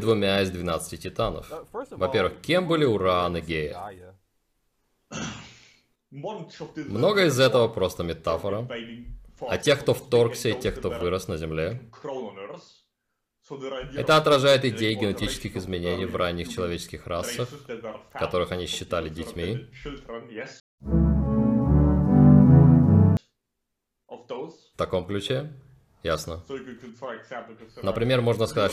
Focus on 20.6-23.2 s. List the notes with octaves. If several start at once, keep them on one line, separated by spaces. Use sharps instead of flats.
C#2 C#3 E3 A3
B2 A3 C#4
D2 D3 F#3
E2 D3 G3 B3
E2 C#3 E3
G2 E3 A3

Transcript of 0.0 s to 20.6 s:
двумя из двенадцати титанов. Во-первых, кем были Уран и Гея? Много из этого просто метафора. А тех, кто вторгся, и тех, кто вырос на Земле, это отражает идеи генетических изменений в ранних человеческих расах, которых они считали детьми.